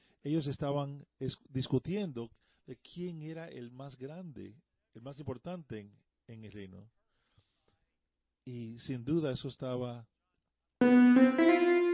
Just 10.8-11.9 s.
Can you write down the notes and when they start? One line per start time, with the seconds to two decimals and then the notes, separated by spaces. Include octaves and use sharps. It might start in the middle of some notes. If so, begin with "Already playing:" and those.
10.81 B3
11.16 C4
11.38 E4
11.49 F4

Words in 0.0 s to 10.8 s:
Ellos estaban discutiendo de quién era el más grande, el más importante en, en el reino. Y sin duda eso estaba,